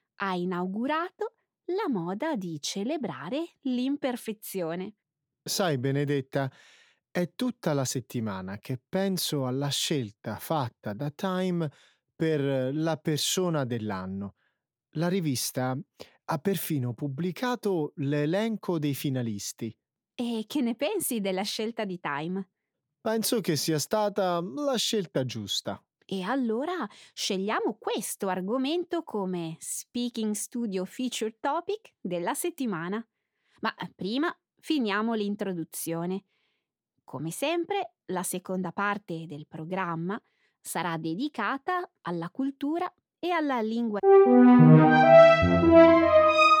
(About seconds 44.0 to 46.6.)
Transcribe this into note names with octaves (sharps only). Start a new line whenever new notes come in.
G4
B3
D#3
G5
E5
F2
E4
C6
D#5
D#6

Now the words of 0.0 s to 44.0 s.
ha inaugurato la moda di celebrare l'imperfezione. Sai, Benedetta, è tutta la settimana che penso alla scelta fatta da Time per la persona dell'anno. La rivista ha perfino pubblicato l'elenco dei finalisti. E che ne pensi della scelta di Time? Penso che sia stata la scelta giusta. E allora scegliamo questo argomento come Speaking Studio Feature Topic della settimana. Ma prima finiamo l'introduzione. Come sempre, la seconda parte del programma sarà dedicata alla cultura e alla lingua